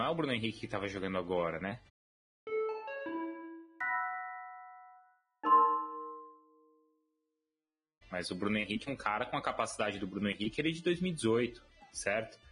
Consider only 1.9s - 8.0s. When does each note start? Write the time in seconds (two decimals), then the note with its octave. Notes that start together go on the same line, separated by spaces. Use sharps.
2.47 A4
2.69 A5
2.87 C#5
3.06 E4
3.80 F#5 B5 E6 F#6 A#6 B6
5.43 D#4 A#4 C6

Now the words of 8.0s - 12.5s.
Mas o Bruno Henrique é um cara com a capacidade do Bruno Henrique, ele é de 2018 certo?